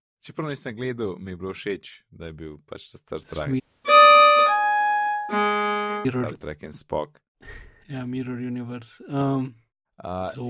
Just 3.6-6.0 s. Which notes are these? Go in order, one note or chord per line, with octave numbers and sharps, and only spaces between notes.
D5 D#6
G#5
G#3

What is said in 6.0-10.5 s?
Star Trek in Spock. Ja, Mirror Universe. Um, Uh, To?